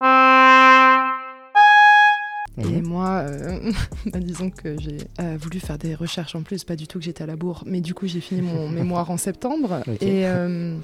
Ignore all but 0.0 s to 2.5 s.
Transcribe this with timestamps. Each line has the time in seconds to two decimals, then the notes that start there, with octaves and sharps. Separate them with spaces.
0.03 C4
1.56 G#5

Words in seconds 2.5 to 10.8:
Mhm. Et moi, euh, bah, disons que j'ai euh, voulu faire des recherches en plus, pas du tout que j'étais à la bourre, mais du coup j'ai fini mon mémoire en septembre. Et,